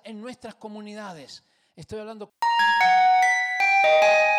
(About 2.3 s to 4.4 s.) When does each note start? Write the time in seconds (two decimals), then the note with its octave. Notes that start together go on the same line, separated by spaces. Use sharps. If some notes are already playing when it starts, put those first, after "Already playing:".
2.42 A#5
2.59 G#6
2.81 F#5
3.23 B6
3.60 G5
3.84 D#5
4.02 G#5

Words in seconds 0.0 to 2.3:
En nuestras comunidades. Estoy hablando